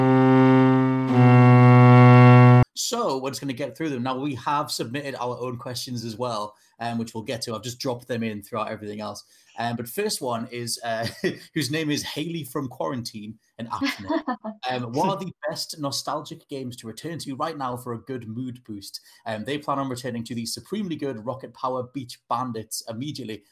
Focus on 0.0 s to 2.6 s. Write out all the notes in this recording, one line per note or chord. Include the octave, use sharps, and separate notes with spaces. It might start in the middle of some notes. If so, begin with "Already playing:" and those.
Already playing: C3
B2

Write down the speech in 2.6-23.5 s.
So we're just going to get through them. Now, we have submitted our own questions as well, um, which we'll get to. I've just dropped them in throughout everything else. Um, but first one is uh, whose name is Haley from Quarantine and Ashna. um, what are the best nostalgic games to return to right now for a good mood boost? Um, they plan on returning to the supremely good Rocket Power Beach Bandits immediately.